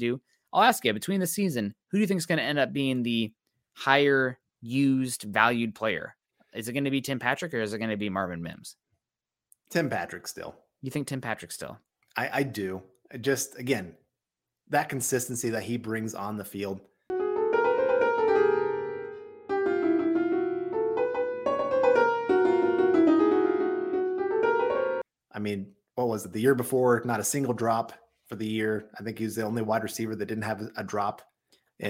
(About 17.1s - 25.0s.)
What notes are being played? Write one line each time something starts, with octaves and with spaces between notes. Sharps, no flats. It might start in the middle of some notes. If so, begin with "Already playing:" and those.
Already playing: F#4
G#4
A4
A#4
B4
C5
B4
A#4
A4
G4
G#4
G4
F4
E4
E4
F4
F#4
A4
B4
B4
C#5
C#5
C5
B4
A#4
F#4
F4
F4
F#4
E4
D#4
G#4
F#4
F4
F#4
F#4
G4
A4
A#4
B4
C#5
C5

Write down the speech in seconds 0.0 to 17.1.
do. I'll ask you between the season, who do you think is going to end up being the higher used, valued player? Is it going to be Tim Patrick or is it going to be Marvin Mims? Tim Patrick still. You think Tim Patrick still? I, I do. Just again, that consistency that he brings on the field.